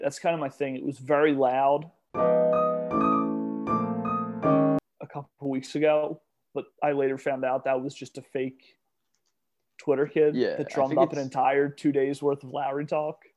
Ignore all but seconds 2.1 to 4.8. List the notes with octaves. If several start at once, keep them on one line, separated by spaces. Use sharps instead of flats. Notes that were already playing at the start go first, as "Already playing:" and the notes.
F3 G#3 B3 D#4 D6
D#6
E3 A3 C#4 D6
D#6
D6
A#2 F3 A3 C4 D6
D#6
D#3 G#3 C#4 D6